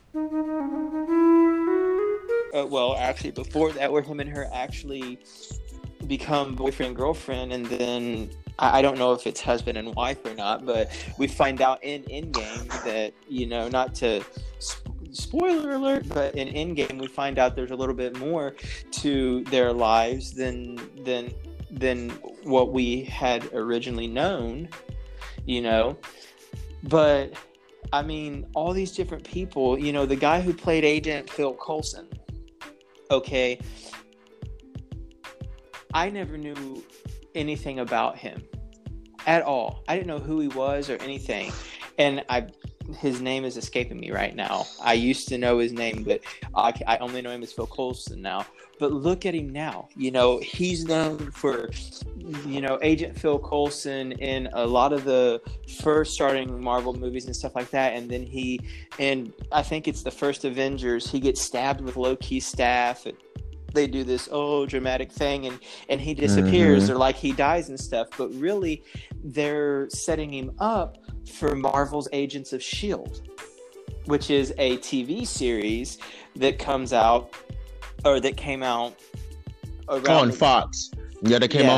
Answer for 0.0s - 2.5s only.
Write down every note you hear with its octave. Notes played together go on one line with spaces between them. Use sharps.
D#4
D#4
D#4
C#4
C#4
D#4
D#4
E4
F#4
G#4
A#4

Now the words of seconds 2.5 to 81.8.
uh, well, actually before that, where him and her actually become boyfriend and girlfriend, and then I, I don't know if it's husband and wife or not, but we find out in Endgame that you know not to. sp- Spoiler alert! But in Endgame, we find out there's a little bit more to their lives than than than what we had originally known, you know. But I mean, all these different people, you know, the guy who played Agent Phil Coulson, okay, I never knew anything about him at all. I didn't know who he was or anything. And I his name is escaping me right now. I used to know his name, but I, I only know him as Phil Coulson now. But look at him now. You know, he's known for, you know, Agent Phil Coulson in a lot of the first starting Marvel movies and stuff like that. And then he, and I think it's the first Avengers, he gets stabbed with Loki's staff. And they do this, oh, dramatic thing. And, and he disappears. Mhm. They're like, he dies and stuff. But really, they're setting him up for Marvel's Agents of S.H.I.E.L.D., which is a TV series that comes out or that came out around On Fox. Yeah, that came Yeah.